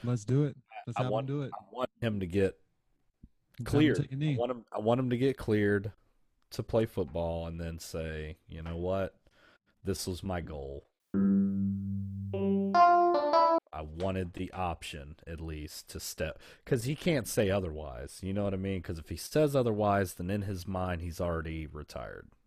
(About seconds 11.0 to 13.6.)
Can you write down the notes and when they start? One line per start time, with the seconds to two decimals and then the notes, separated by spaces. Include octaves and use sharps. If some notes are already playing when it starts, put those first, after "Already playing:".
11.14 G2
12.33 G3
12.74 F4
13.14 D4
13.33 E4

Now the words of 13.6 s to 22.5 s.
I wanted the option at least to step because he can't say otherwise. You know what I mean? Because if he says otherwise, then in his mind he's already retired.